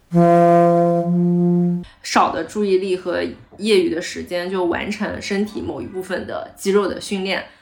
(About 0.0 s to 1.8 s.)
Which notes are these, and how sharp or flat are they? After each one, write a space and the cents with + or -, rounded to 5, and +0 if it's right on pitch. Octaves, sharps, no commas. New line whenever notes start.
F3 -30
F3 +5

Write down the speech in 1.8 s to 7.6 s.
少的注意力和业余的时间，就完成身体某一部分的肌肉的训练。